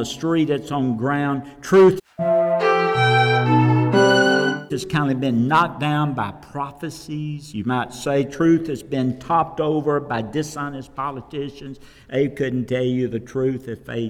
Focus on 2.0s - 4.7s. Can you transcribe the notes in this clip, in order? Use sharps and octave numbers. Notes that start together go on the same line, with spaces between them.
F3 E5
G4 A4
B2 G5
D#4 A4
G3 C4 F#6
D3